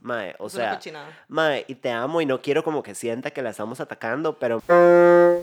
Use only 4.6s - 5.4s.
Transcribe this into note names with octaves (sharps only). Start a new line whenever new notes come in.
F3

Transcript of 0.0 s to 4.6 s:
mae, o Es sea, mae, y te amo y no quiero como que sienta que la estamos atacando, pero